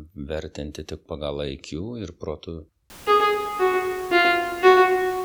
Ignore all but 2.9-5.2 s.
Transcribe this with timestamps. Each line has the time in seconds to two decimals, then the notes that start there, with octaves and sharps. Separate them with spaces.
3.07 G#4
3.60 F#4
4.12 F4
4.63 F#4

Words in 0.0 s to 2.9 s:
vertinti tik pagal IQ ir protų